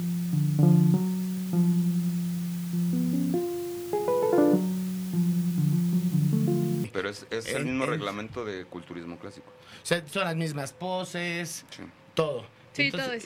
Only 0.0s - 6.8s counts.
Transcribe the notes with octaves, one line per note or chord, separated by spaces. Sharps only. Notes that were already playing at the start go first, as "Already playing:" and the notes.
Already playing: F3
D3
D3
F3
F#3
F3
F3
B3
C#4
F4
G#4
B4
A4
F4
D4
F#3
F3
D3
F3
F#3
D3
A3
F4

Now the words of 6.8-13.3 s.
Pero es, es el mismo en- reglamento de culturismo clásico. O sea, son las mismas poses, Sí. todo. Sí, todo es